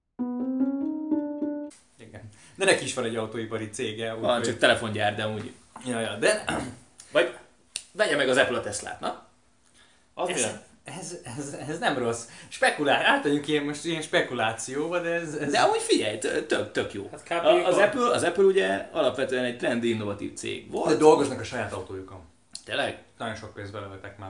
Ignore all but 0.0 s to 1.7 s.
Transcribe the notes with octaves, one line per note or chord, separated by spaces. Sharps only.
B3
C4
C#4
D#4
D4
D4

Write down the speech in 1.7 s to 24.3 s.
Igen. De neki is van egy autóipari cége. Van, úgyhogy- csak telefongyár, de úgy. Ja, ja, de Vagy vegye meg az Apple a Teslát, na? Az mi ez, ez, ez, ez, nem rossz. Spekulál, átadjuk ilyen most ilyen spekulációba, de ez, ez De amúgy figyelj, tök, tök jó. Hát kb. A- Az. Apple, az Apple ugye alapvetően egy trendi innovatív cég de volt. dolgoznak a saját autójukon. Tényleg? Nagyon sok pénzt belevetek már.